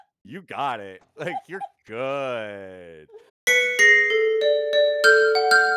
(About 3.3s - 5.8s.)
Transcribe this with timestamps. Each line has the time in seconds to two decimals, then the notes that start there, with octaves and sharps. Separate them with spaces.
3.47 B4 B6 C#7
3.79 G#4 A#6 C7
4.10 A4
4.41 D5
4.73 D5
5.04 A4 F6 G6
5.35 F#5
5.51 F6 G6